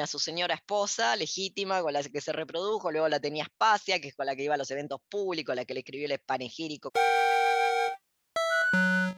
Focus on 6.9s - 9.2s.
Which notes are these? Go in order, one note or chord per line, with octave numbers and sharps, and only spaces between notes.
A#4 F#5 G5
E5 E6
F#6
F#3